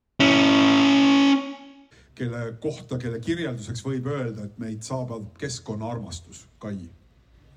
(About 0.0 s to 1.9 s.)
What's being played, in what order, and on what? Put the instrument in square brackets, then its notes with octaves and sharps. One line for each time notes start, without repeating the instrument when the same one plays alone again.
[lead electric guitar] C#4 E4